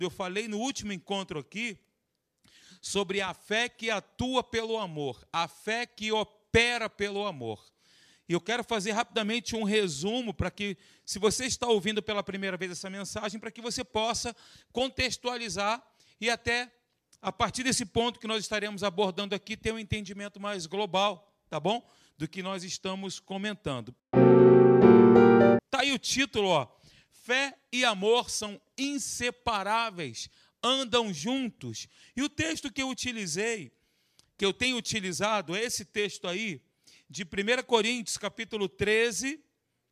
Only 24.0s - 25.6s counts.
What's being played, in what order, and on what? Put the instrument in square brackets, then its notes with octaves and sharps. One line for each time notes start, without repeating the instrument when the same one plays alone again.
[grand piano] C3 F#3 A#3 G4
F#4 A4
G4
F#4
G4
A#2 G3 A#3 F#4 A4
G4 A#4
D5